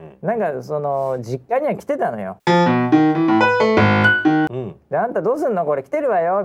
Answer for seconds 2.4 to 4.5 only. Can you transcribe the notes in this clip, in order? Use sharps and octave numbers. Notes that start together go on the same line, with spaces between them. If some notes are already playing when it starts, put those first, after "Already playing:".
F3
B2
D#3
E3
A2
B4
A3
G#1
F#6
D#3